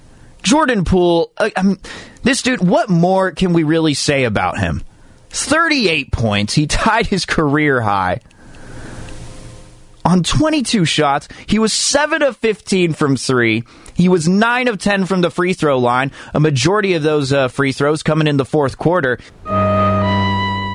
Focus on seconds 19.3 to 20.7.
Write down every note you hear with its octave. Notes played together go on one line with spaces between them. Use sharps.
G2 D#5 D#6
B5